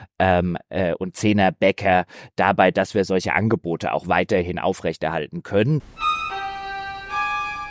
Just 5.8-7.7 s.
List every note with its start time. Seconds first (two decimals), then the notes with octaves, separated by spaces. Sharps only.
5.97 D#6 E6
6.30 G4
7.08 G#5 D6